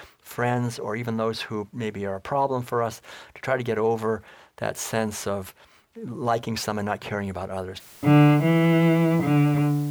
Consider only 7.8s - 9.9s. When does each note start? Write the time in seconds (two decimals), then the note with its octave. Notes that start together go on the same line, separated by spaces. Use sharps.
8.04 D3
8.43 E3
9.23 D3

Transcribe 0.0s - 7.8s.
friends or even those who maybe are a problem for us, to try to get over that sense of liking some and not caring about others